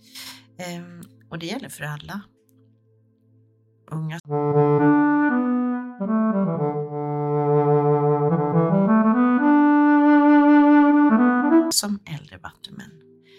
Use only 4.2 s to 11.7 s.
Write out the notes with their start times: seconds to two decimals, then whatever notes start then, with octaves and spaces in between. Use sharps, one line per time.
4.28 D3
4.53 D3
4.79 D4
5.30 B3
6.00 G3
6.07 A3
6.32 G3
6.46 E3
6.58 D3
6.83 D3
8.31 E3
8.36 D3
8.53 E3
8.71 G3
8.87 A3
9.03 A3
9.13 B3
9.39 D4
10.92 D4
11.10 A3
11.18 B3
11.43 D4
11.50 E4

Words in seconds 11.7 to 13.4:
som äldre vattumän.